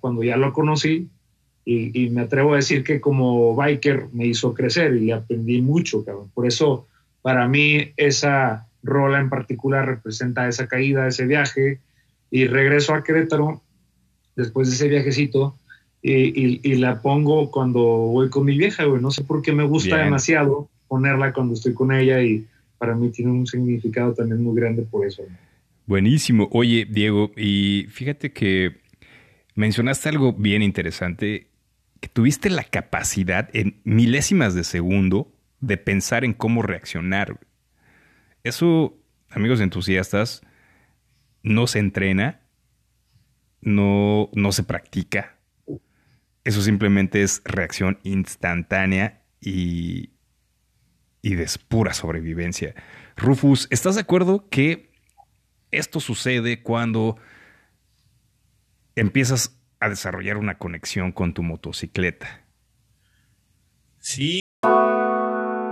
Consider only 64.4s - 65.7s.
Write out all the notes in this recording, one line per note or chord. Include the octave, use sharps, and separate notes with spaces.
A3 B3 F#4